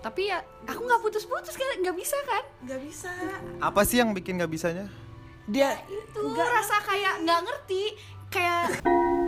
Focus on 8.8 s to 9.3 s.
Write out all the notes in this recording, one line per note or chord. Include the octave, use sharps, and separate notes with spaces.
C#4 F4 F5